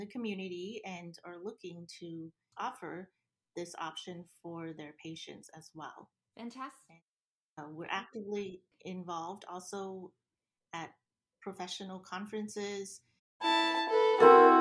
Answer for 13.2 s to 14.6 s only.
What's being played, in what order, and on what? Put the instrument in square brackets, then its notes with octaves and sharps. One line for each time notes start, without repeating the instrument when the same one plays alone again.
[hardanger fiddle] E4 A5
A4 B4
[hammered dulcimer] C4 E4 A4 [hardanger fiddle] F#4 [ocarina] A#4